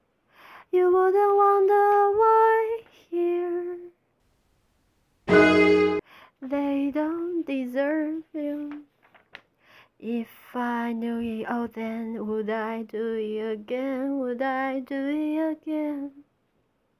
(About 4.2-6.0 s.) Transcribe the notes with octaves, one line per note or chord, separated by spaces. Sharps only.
F#2 D#4 G#4 F#6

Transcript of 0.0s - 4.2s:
you wouldn't wonder why here